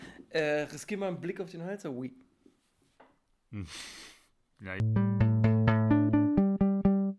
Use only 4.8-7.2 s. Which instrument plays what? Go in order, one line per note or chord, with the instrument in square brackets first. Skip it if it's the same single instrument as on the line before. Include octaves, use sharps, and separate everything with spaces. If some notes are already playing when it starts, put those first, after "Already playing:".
Already playing: [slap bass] A2
G3
A2
A2
A2
D4
D4
G3
G3
G3